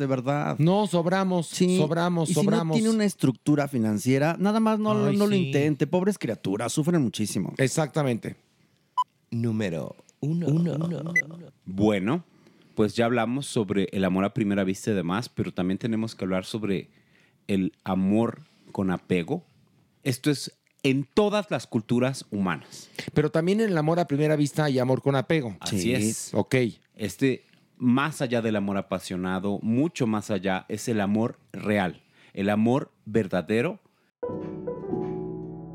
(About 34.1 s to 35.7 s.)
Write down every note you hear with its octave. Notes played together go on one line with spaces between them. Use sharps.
B4
A1 G2 D#3 F#3 A3 A4
B4
A4
G4
B1 A2 E3 A3 F#4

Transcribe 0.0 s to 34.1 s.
de verdad. No, sobramos, Sí. sobramos, y sobramos. Si no tiene una estructura financiera, nada más no, Ay, no lo sí. intente. Pobres criaturas, sufren muchísimo. Exactamente. Número uno. uno. Bueno, pues ya hablamos sobre el amor a primera vista y demás, pero también tenemos que hablar sobre el amor con apego. Esto es en todas las culturas humanas. Pero también en el amor a primera vista hay amor con apego. Así Sí. es. Ok. Este, más allá del amor apasionado, mucho más allá, es el amor real. El amor verdadero